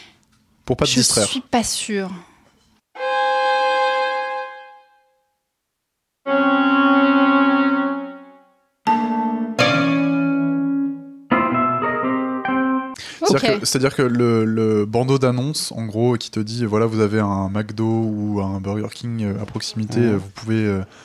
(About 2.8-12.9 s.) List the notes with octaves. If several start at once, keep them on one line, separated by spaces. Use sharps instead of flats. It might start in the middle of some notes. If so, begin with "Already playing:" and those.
C5 G#5
F#3 C4 C#4
A3 A#3 D4 A5
D3 C#4 C5 D5 F5
E3
B3 E4 F4 G4 B4 C5
B2 E5
G#4 A#4 C#5 D#5
C4 G4
C4 G5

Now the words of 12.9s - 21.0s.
C'est-à-dire que, le, le bandeau d'annonce, en gros, qui te dit voilà, vous avez un McDo ou un Burger King euh, à proximité, vous pouvez euh,